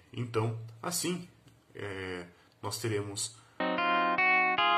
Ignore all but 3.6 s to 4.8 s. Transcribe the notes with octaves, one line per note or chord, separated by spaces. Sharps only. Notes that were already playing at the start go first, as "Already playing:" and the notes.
Already playing: F#3 C4 D#4
F4
F#4
F4 G#4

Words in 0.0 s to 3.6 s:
então, assim, é, nós teremos